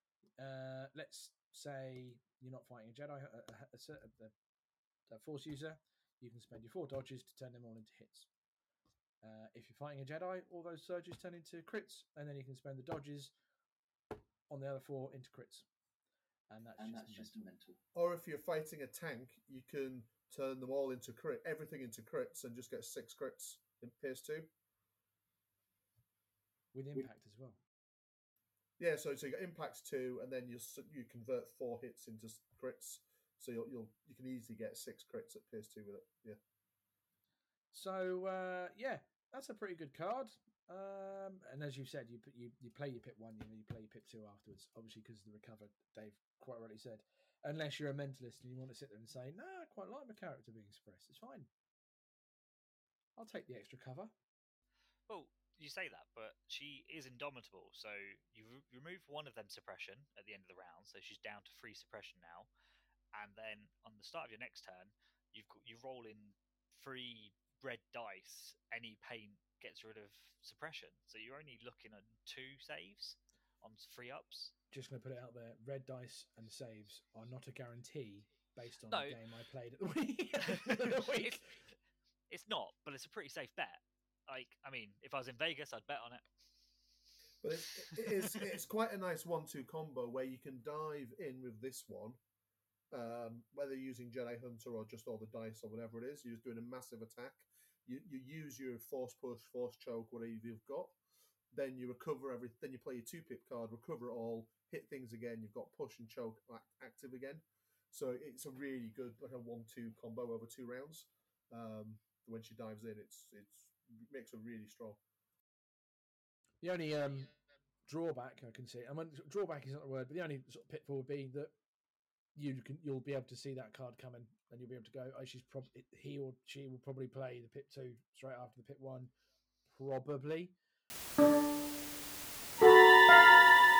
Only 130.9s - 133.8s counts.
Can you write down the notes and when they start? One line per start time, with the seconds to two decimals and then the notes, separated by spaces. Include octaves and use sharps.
131.18 D4
132.62 F#4 A4 A#5 B5 A6
133.09 F5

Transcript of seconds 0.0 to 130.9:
Uh, let's say you're not fighting a Jedi, a, a, a, a Force user, you can spend your four dodges to turn them all into hits. Uh, if you're fighting a Jedi, all those surges turn into crits, and then you can spend the dodges on the other four into crits. And that's and just, that's just a mental. Or if you're fighting a tank, you can turn them all into crit, everything into crits, and just get six crits in Pierce 2. with impact as well. Yeah, so so you got impact two, and then you you convert four hits into crits. So you'll you'll you can easily get six crits at Pierce two with it. Yeah, So uh, yeah, that's a pretty good card. Um, and as you said, you you you play your pip one, know, you play your pip two afterwards. Obviously, because the recover, Dave quite rightly said. Unless you're a mentalist and you want to sit there and say, "No, I quite like my character being suppressed. It's fine. I'll take the extra cover." Well, you say that, but she is indomitable. So you re- remove one of them suppression at the end of the round, so she's down to three suppression now. And then on the start of your next turn, you've got, you roll in three red dice. Any paint gets rid of suppression, so you're only looking at two saves on three ups. Just going to put it out there: red dice and saves are not a guarantee based on No. the game I played at the week. it's, it's not, but it's a pretty safe bet. Like, I mean, if I was in Vegas, I'd bet on it. but it's it is it's quite a nice one two combo where you can dive in with this one, um, whether you're using Jedi Hunter or just all the dice or whatever it is. You're just doing a massive attack. You you use your force push, force choke, whatever you've got. Then you recover every. Then you play your two pip card, recover it all, hit things again. You've got push and choke active again. So it's a really good like a one-two combo over two rounds. Um, when she dives in, it's it's it makes her really strong. The only um, drawback I can see, I mean, drawback is not the word, but the only sort of pitfall would be that you can you'll be able to see that card coming, and you'll be able to go. Oh, she's probably he or she will probably play the pip two straight after the pip one, probably.